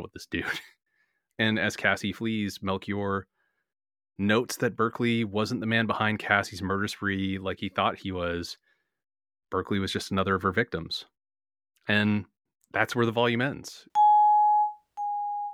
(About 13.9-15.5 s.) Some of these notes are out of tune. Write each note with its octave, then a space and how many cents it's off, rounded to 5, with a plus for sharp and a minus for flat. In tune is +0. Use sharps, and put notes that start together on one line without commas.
G#5 +20
G#5 -15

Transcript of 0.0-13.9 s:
with this dude." and as Cassie flees, Melchior notes that Berkeley wasn't the man behind Cassie's murder spree like he thought he was. Berkeley was just another of her victims. And that's where the volume ends.